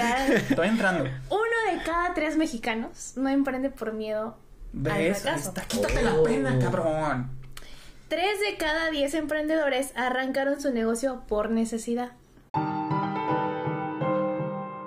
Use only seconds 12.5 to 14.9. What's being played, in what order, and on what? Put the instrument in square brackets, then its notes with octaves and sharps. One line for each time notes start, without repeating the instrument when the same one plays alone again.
[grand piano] D#3 G3 D#4 A5
D#3 G3 D#4 B5
G5
A4
D#3 G3 D#4 B4
D#3 G3 D#4
D#3 G3 D#4 C5
D#3 G3 D#4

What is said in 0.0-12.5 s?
Ya. Estoy entrando. Uno de cada tres mexicanos no emprende por miedo al ¿Ves? Ahí fracaso. está, quítate la pena, cabrón. Tres de cada diez emprendedores arrancaron su negocio por necesidad.